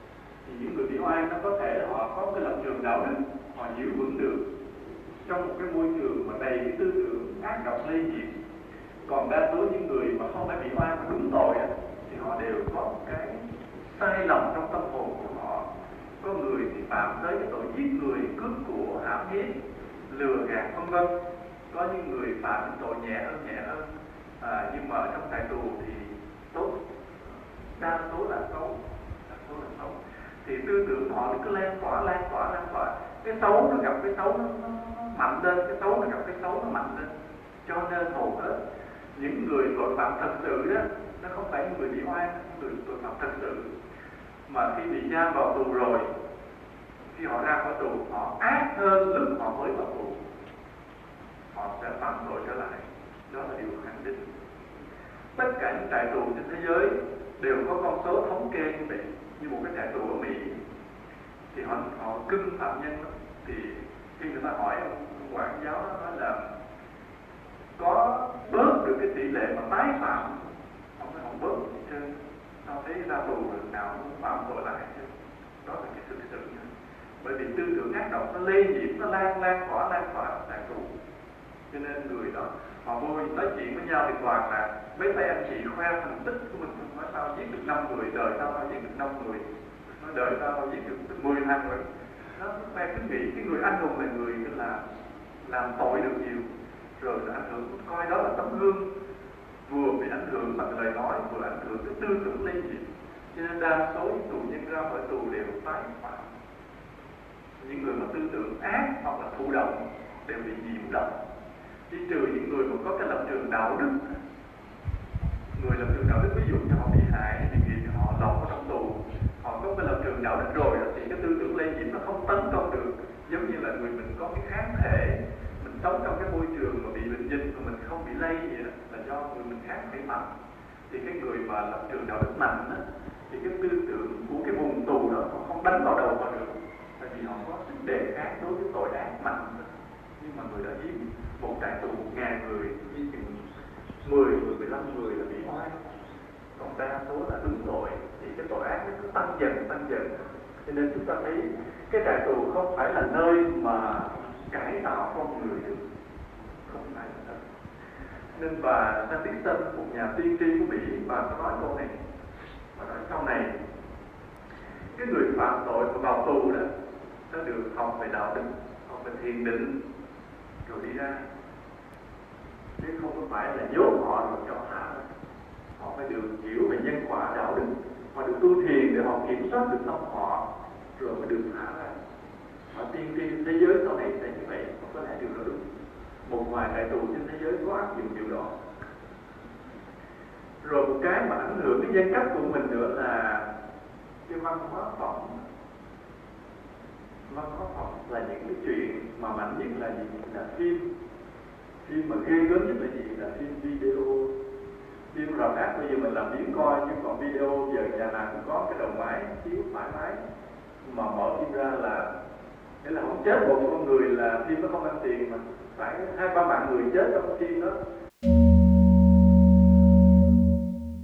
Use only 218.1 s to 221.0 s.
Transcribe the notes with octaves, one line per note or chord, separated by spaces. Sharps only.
D#2 F#3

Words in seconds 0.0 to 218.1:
Thì những người bị oan nó có thể họ có cái lập trường đạo đức họ giữ vững được trong một cái môi trường mà đầy cái tư tưởng ác độc lây nhiễm. Còn đa số những người mà không phải bị oan mà đúng tội á, thì họ đều có một cái sai lầm trong tâm hồn của họ. Có người thì phạm tới cái tội giết người cướp của hãm hiếp lừa gạt vân vân có những người phạm tội nhẹ hơn nhẹ hơn. À, nhưng mà ở trong trại tù thì tốt. Đa số là xấu. Đa số là xấu. Thì tư tưởng họ cứ lan tỏa lan tỏa lan tỏa. Cái xấu nó gặp cái xấu nó, nó, nó mạnh lên cái xấu nó gặp cái xấu nó mạnh lên. Cho nên hầu hết những người tội phạm thật sự đó nó không phải người bị oan người tội phạm thật sự. Mà khi bị giam vào tù rồi khi họ ra khỏi tù họ ác hơn lúc họ mới vào tù họ sẽ phạm tội trở lại. Đó là điều khẳng định. Tất cả những trại tù trên thế giới đều có con số thống kê như vậy. Như một cái trại tù ở mỹ, thì họ họ cưng phạm nhân đó. thì khi người ta hỏi ông quản giáo đó, nói là có bớt được cái tỷ lệ mà tái phạm? Không phải không bớt gì trơn. Sao thấy ra tù lần nào cũng phạm tội lại chứ đó là cái thực sự nha bởi vì tư tưởng ác độc nó lây nhiễm, nó lan lan tỏa lan tỏa tại tù cho nên người đó, họ vô nói chuyện với nhau thì toàn là mấy tay anh chị khoe thành tích của mình nói sao giết được năm người, đời sao tao giết được năm người. Nói đời sao tao giết được mười thằng người. Nó khoe cứ nghĩ cái người anh hùng là người tức là làm tội được nhiều. Rồi là ảnh hưởng, coi đó là tấm gương vừa bị ảnh hưởng bằng lời nói, vừa ảnh hưởng cái tư tưởng lây nhiễm cho nên đa số những tù nhân ra khỏi tù đều tái phạm những người mà tư tưởng ác hoặc là thụ động đều bị nhiễm độc chỉ trừ những người mà có cái lập trường đạo đức. Người lập trường đạo đức ví dụ như họ bị hại thì vì họ lọt vào trong tù. Họ có cái lập trường đạo đức rồi thì cái tư tưởng lây nhiễm nó không tấn công được. Giống như là người mình có cái kháng thể mình sống trong cái môi trường mà bị bệnh dịch mà mình không bị lây gì đó là do người mình kháng thể mạnh thì cái người mà lập trường đạo đức mạnh đó, thì cái tư tưởng của cái vùng tù đó họ không đánh vào đầu họ được. Tại vì họ có sức đề kháng đối với tội ác mạnh nhưng mà người đó hiếm một trại tù một ngàn người chỉ chừng mười người mười lăm người là bị oan còn đa số là đúng tội, thì cái tội ác nó cứ tăng dần tăng dần. Cho nên chúng ta thấy cái trại tù không phải là nơi mà cải tạo con người được. Không phải là nơi. Nên bà Natixon một nhà tiên tri của Mỹ, bà có nói câu này. Và nói sau này, cái người phạm tội mà vào tù đó, nó được học về đạo đức học về thiền định rồi đi ra. Chứ không có phải là nhốt họ rồi cho thả họ phải được hiểu về nhân quả đạo đức họ được tu thiền để họ kiểm soát được tâm họ, rồi mới được thả ra. Mà tiên tri thế giới sau này sẽ như vậy không có lẽ điều đó đúng. Một vài đại tù trên thế giới có áp dụng điều đó. Rồi một cái mà ảnh hưởng cái nhân cách của mình nữa là cái văn hóa phẩm nó có phẩm là những cái chuyện mà mạnh nhất là gì? Là phim. Phim mà ghê gớm nhất là gì? Là phim video. Phim rạp ác bây giờ mình làm biến coi, nhưng còn video giờ nhà nào cũng có cái đầu máy, chiếu thoải mái. Mà mở phim ra là nghĩa là không chết một con người là phim nó không ăn tiền mà. Phải hai, ba mạng người chết trong phim đó.